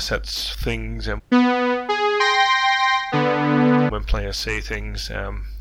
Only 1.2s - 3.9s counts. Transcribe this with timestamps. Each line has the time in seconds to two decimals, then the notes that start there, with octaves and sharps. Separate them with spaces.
1.32 B3
1.89 G#4
2.20 G5 C6 A#6
3.12 D3 B3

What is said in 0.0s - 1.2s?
says things, and